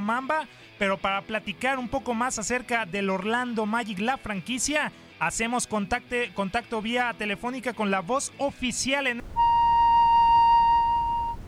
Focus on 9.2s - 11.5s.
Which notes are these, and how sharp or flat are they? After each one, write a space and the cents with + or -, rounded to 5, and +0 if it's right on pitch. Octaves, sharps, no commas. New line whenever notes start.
A#5 +0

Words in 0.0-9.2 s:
Mamba. Pero para platicar un poco más acerca del Orlando Magic, la franquicia, hacemos contacte, contacto vía telefónica con la voz oficial en